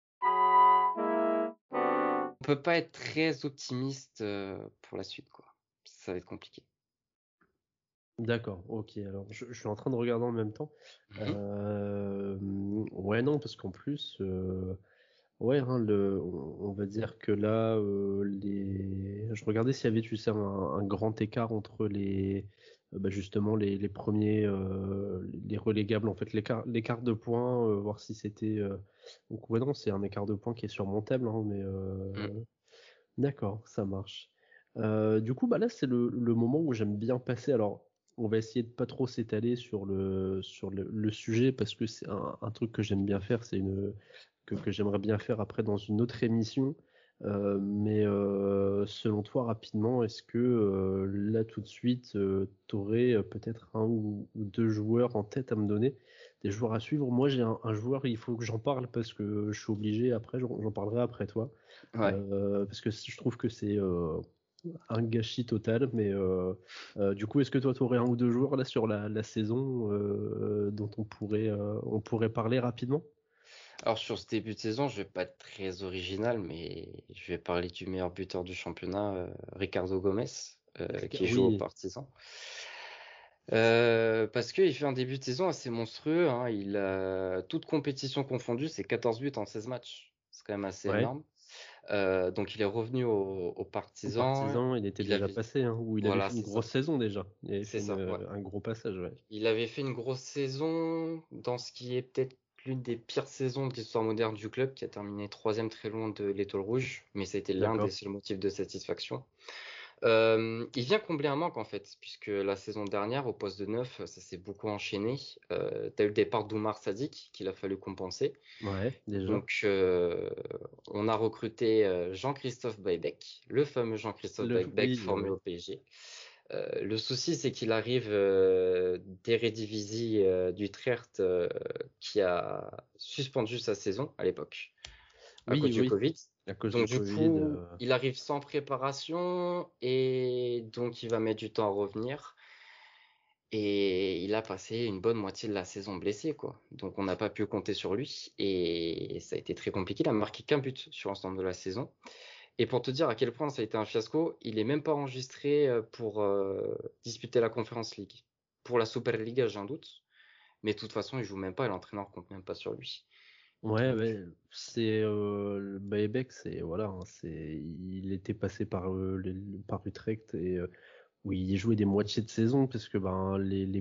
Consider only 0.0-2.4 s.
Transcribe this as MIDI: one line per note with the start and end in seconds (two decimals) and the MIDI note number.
0.23 0.91 54
0.23 0.91 66
0.23 0.91 68
0.23 0.91 83
0.97 1.47 56
0.97 1.47 58
0.97 1.47 64
1.73 2.28 43
1.73 2.28 50
1.73 2.28 59
1.73 2.28 60
1.73 2.28 62
1.73 2.28 66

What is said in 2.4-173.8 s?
peut pas être très optimiste euh, pour la suite, quoi. Ça va être compliqué. D'accord, ok. Alors, je, je suis en train de regarder en même temps. Mhm. Euh, ouais, non, parce qu'en plus, euh, ouais, hein, le, on on va dire que là, euh, les, je regardais s'il y avait, tu sais, un, un grand écart entre les, euh, bah, justement, les, les premiers, euh, les relégables, en fait, l'écart, l'écart de points, euh, voir si c'était, euh, donc ouais, non, c'est un écart de points qui est surmontable, hein, mais euh, Mm. d'accord, ça marche. Euh, du coup, bah là, c'est le, le moment où j'aime bien passer. Alors, on va essayer de pas trop s'étaler sur le sur le, le sujet parce que c'est un, un truc que j'aime bien faire, c'est une que, que j'aimerais bien faire après dans une autre émission. Euh, mais euh, selon toi, rapidement, est-ce que euh, là tout de suite, euh, t'aurais euh, peut-être un ou, deux joueurs en tête à me donner, des joueurs à suivre? Moi, j'ai un, un joueur, il faut que j'en parle parce que je suis obligé. Après, j'en j'en parlerai après toi. Ouais. Euh, parce que je trouve que c'est euh, un gâchis total. Mais euh, euh, du coup, est-ce que toi, tu aurais un ou deux joueurs là sur la, la saison euh, dont on pourrait, on pourrait parler rapidement? Alors sur ce début de saison, je vais pas être très original, mais je vais parler du meilleur buteur du championnat, Ricardo Gomez, euh, qui Oui. joue au Partizan. Euh, parce qu'il fait un début de saison assez monstrueux. Hein. Il a toute compétition confondue, c'est 14 buts en 16 matchs. C'est quand même assez Ouais. énorme. Euh, donc il est revenu au, au Partizan. Partizan, il était il déjà avait- passé, hein, où il Voilà, avait fait une grosse saison déjà. Il avait C'est fait ça, une- ouais. un gros passage. Ouais. Il avait fait une grosse saison dans ce qui est peut-être l'une des pires saisons de l'histoire moderne du club, qui a terminé troisième très loin de l'étoile rouge, mais c'était l'un des seuls motifs de satisfaction. Euh, il vient combler un manque en fait, puisque la saison dernière, au poste de neuf, ça s'est beaucoup enchaîné. Euh, T'as eu le départ d'Oumar Sadik, qu'il a fallu compenser. Ouais, déjà. Donc, euh, on a recruté euh, Jean-Christophe Baybeck, le fameux Jean-Christophe oui, formé au PSG. Euh, le souci, c'est qu'il arrive euh, d'Eredivisie euh, d'Utrecht, qui a suspendu sa saison à l'époque à Oui, cause du oui. Cause Donc du Covid. coup, euh, il arrive sans préparation et donc il va mettre du temps à revenir. Et il a passé une bonne moitié de la saison blessé, quoi. Donc on n'a pas pu compter sur lui et ça a été très compliqué. Il a marqué qu'un but sur l'ensemble de la saison. Et pour te dire à quel point ça a été un fiasco, il est même pas enregistré euh, pour euh, disputer la Conference League. Pour la Superliga, j'ai un doute. Mais de toute façon, il joue même pas et l'entraîneur compte même pas sur lui. Ouais, ouais, c'est euh, c'est voilà, hein, c'est il était passé par euh, le- par Utrecht et euh, où il jouait des moitiés de saison parce que ben les, les